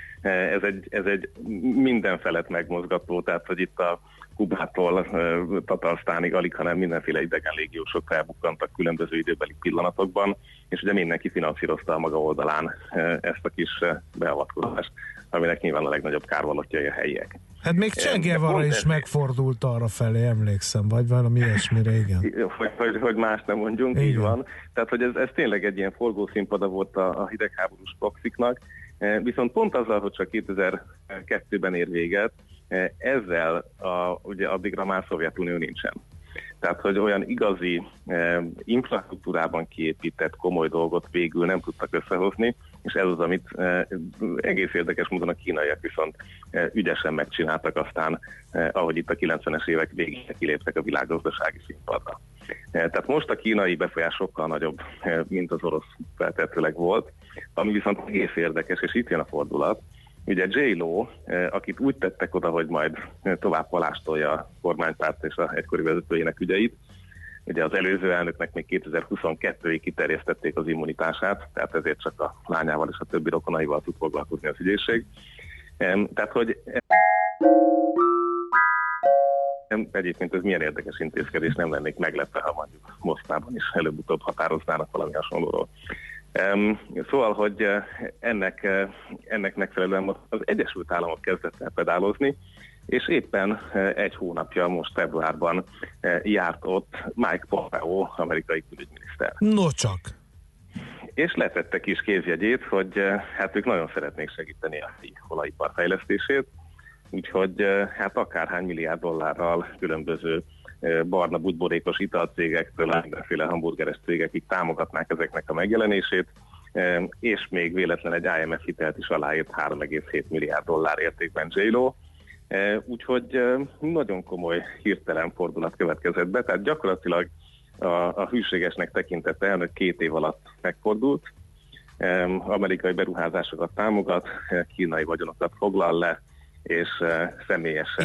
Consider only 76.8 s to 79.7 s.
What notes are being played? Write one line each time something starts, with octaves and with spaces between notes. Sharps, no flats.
E5 F#5 G#5 G#6 A#6 C7
D#4 E4 C5 C#5 F5
F4 D6 E6
B5 D#6 F6 G6 G#6 B6
C#5 F5